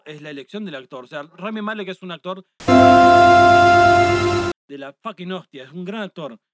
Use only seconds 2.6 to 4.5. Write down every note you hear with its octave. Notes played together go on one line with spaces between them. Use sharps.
G2 C4 F4 E5 F5 E6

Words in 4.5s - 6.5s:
de la fucking hostia, es un gran actor,